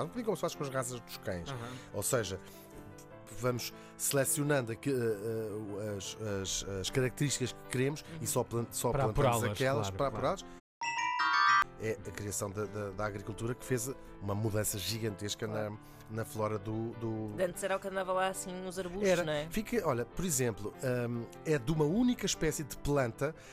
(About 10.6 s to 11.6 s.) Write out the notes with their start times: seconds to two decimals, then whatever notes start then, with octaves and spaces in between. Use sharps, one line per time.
10.81 A#5 B6 E7 F7
10.97 A#5 B5 A#6 D7
11.19 C#6 D#6 F6 G6 A#6
11.33 D6 G6 A6 C#7
11.46 E6 G6 A#6 B6 D#7 G7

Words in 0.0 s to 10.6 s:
Um bocadinho como se faz com as raças dos cães. Ou seja, vamos selecionando aqui, ah, as, as- as características que queremos e só, plant, só Para plantamos apurá-las, aquelas claro, para claro.